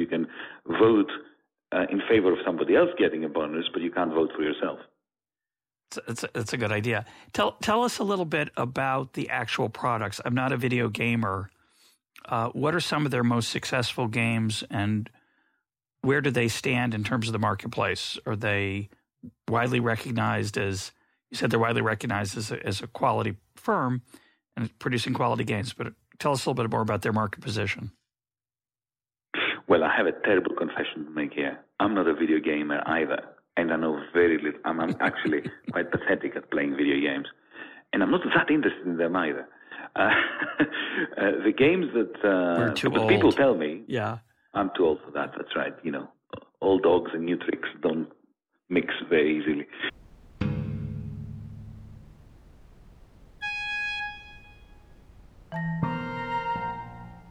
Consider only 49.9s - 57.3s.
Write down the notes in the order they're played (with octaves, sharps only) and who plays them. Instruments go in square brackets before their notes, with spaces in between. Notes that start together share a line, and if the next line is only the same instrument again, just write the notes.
[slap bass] D2 G#2 C#3 E3
[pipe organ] G#5
[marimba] E3 A5 A#6
[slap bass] B2 B3 [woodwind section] A#4 C5 A#5
[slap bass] A#1